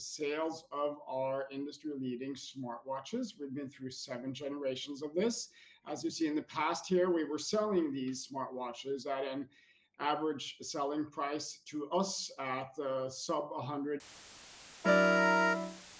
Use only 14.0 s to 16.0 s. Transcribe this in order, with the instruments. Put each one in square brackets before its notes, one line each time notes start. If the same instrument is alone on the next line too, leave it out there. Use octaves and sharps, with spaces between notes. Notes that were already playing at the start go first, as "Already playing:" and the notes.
[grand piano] F#3 D4 D5 [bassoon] E4 [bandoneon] A#4 A#5